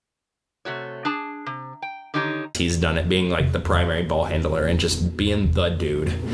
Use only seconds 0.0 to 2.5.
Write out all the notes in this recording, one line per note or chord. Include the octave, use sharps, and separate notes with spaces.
C3 A3 F#4 C#5
D4 G#4 A5
C3
G5
D3 D#3 D#4 G4 C#5